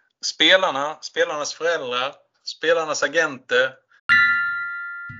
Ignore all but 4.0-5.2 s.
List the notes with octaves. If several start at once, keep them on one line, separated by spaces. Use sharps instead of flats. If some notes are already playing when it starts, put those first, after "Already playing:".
F6 A6 B6